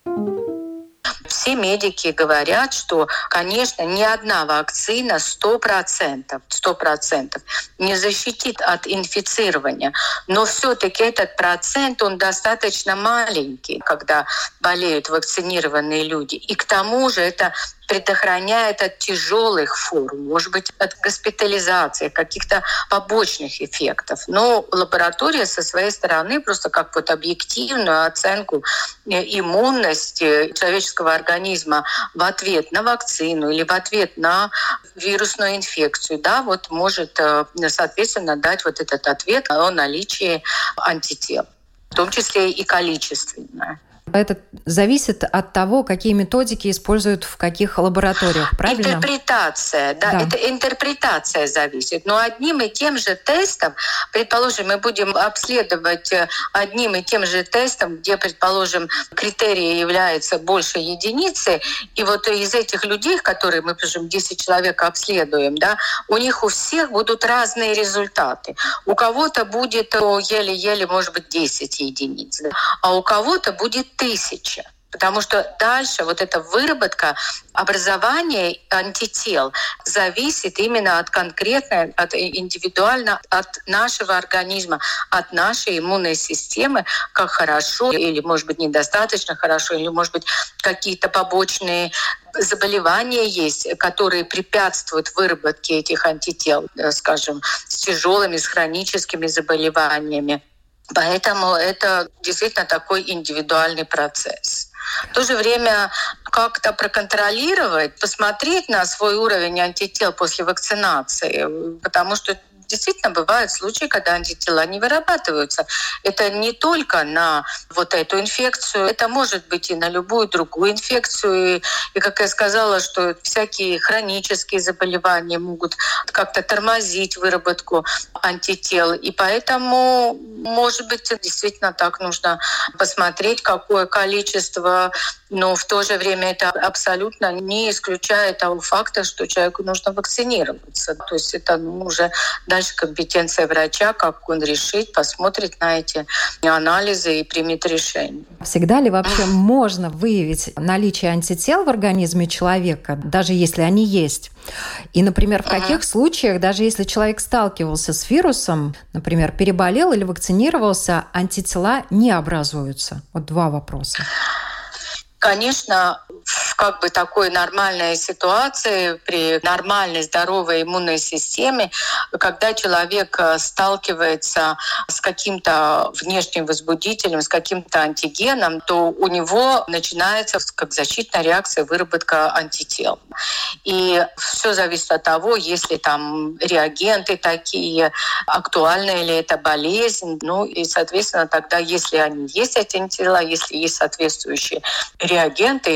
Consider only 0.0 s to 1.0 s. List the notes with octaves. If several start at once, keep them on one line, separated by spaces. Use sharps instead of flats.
F4
G#3
G4
A#4
E4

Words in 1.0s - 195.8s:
все медики говорят, что, конечно, ни одна вакцина 100%, 100% не защитит от инфицирования, но все-таки этот процент, он достаточно маленький, когда болеют вакцинированные люди. И к тому же это предохраняет от тяжелых форм, может быть, от госпитализации, каких-то побочных эффектов. Но лаборатория со своей стороны просто как вот объективную оценку э, иммунности человеческого организма в ответ на вакцину или в ответ на вирусную инфекцию, да, вот может, э, соответственно, дать вот этот ответ о наличии антител в том числе и количественное. Это зависит от того, какие методики используют в каких лабораториях, правильно? Интерпретация, да, да. это интерпретация зависит. Но одним и тем же тестом, предположим, мы будем обследовать э, одним и тем же тестом, где, предположим, критерии являются больше единицы, и вот из этих людей, которые мы, скажем, 10 человек обследуем, да, у них у всех будут разные результаты. У кого-то будет еле-еле, может быть, 10 единиц, а у кого-то будет тысяча. Потому что дальше вот эта выработка образования антител зависит именно от конкретной, от индивидуально от нашего организма, от нашей иммунной системы, как хорошо или, может быть, недостаточно хорошо, или, может быть, какие-то побочные заболевания есть, которые препятствуют выработке этих антител, э, скажем, с тяжелыми, с хроническими заболеваниями. Поэтому это действительно такой индивидуальный процесс. В то же время как-то проконтролировать, посмотреть на свой уровень антител после вакцинации, потому что действительно бывают случаи, когда антитела не вырабатываются. Это не только на вот эту инфекцию, это может быть и на любую другую инфекцию. И, и как я сказала, что всякие хронические заболевания могут как-то тормозить выработку антител. И поэтому, может быть, действительно так нужно посмотреть, какое количество но в то же время это абсолютно не исключает того факта, что человеку нужно вакцинироваться. То есть это ну, уже дальше компетенция врача, как он решит, посмотрит на эти анализы и примет решение. Всегда ли вообще можно выявить наличие антител в организме человека, даже если они есть? И, например, в каких случаях, даже если человек сталкивался с вирусом, например, переболел или вакцинировался, антитела не образуются? Вот два вопроса. Конечно, в как бы такой нормальной ситуации, при нормальной здоровой иммунной системе, когда человек э, сталкивается с каким-то внешним возбудителем, с каким-то антигеном, то у него начинается как защитная реакция выработка антител. И все зависит от того, если там реагенты такие, актуальна ли это болезнь. Ну и, соответственно, тогда, если они есть, эти антитела, если есть соответствующие реагенты